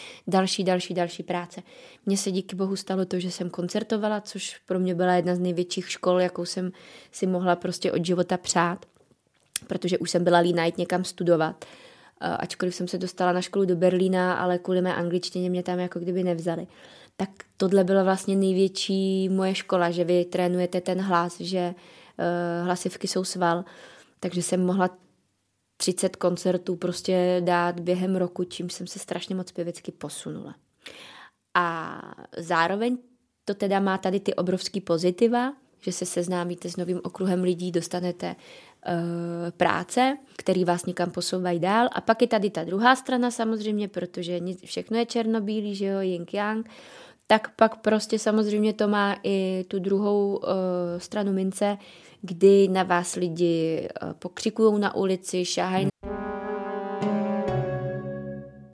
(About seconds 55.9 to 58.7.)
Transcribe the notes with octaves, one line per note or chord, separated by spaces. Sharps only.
G3 G#3 B3
G#3 C#5
C#2 C3 F#4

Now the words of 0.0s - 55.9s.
další, další, další práce. Mně se díky bohu stalo to, že jsem koncertovala, což pro mě byla jedna z největších škol, jakou jsem si mohla prostě od života přát, protože už jsem byla líná jít někam studovat. Uh, ačkoliv jsem se dostala na školu do Berlína, ale kvůli mé angličtině mě tam jako kdyby nevzali tak tohle byla vlastně největší moje škola, že vy trénujete ten hlas, že uh, hlasivky jsou sval, takže jsem mohla 30 koncertů prostě dát během roku, čím jsem se strašně moc pěvecky posunula. A zároveň to teda má tady ty obrovský pozitiva, že se seznámíte s novým okruhem lidí, dostanete práce, který vás někam posouvají dál. A pak je tady ta druhá strana samozřejmě, protože všechno je černobílý, že jo, yin yang tak pak prostě samozřejmě to má i tu druhou uh, stranu mince, kdy na vás lidi uh, pokřikují na ulici, šáhají hmm.